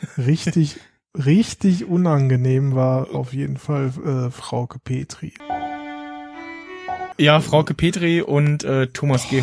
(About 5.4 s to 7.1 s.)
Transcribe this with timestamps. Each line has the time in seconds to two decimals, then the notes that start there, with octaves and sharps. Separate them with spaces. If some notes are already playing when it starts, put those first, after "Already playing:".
Already playing: D4
5.50 F#5
6.33 E4
6.66 F#4
6.88 F#5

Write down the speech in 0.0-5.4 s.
Richtig, richtig unangenehm war auf jeden Fall äh, Frauke Petri.